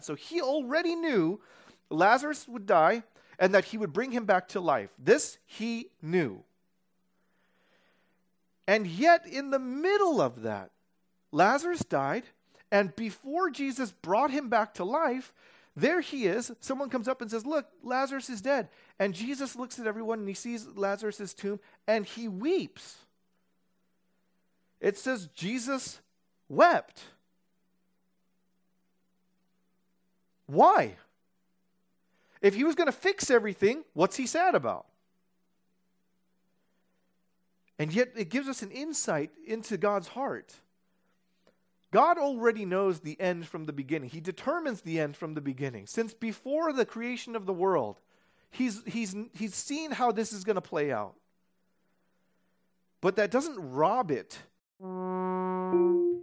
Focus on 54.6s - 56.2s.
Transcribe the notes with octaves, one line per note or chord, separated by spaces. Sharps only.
F#3
F4